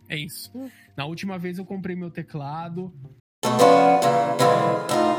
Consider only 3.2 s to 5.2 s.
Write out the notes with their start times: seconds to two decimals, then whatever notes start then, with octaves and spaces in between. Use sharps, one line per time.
3.43 B2 A3 A4
3.59 F3 B3 C#4 D4 F#4
4.02 A#2 C#3 E3
4.39 B2 D3 E3 F3 G#3
4.89 A2 D#4 F4